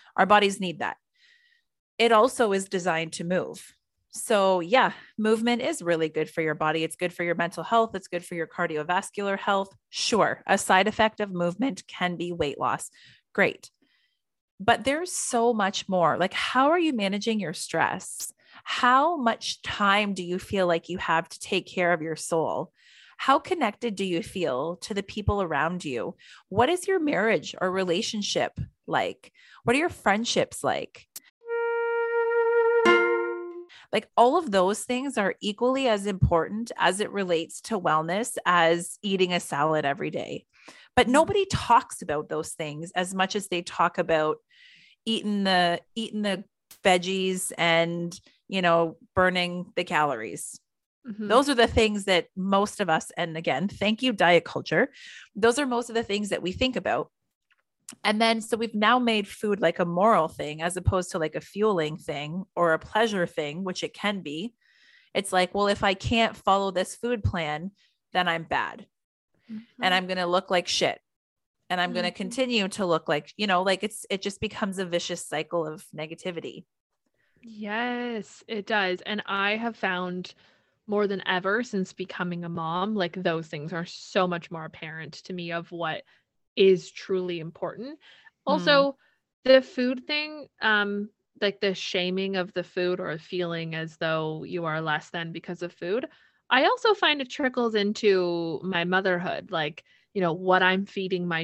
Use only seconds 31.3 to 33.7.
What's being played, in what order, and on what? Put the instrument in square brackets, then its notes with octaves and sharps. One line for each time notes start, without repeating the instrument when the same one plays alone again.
[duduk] A#4
[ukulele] F4